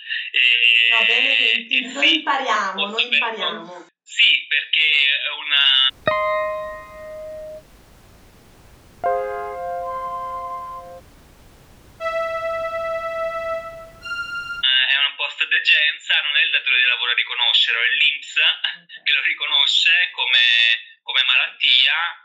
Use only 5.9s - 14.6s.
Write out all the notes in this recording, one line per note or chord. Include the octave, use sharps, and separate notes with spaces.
D#5 C6
G#4 C5 F5
C6
E5
F6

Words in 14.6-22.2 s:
è un post degenza, non è il datore di lavoro a riconoscerlo, è l'INPS che lo riconosce come come malattia,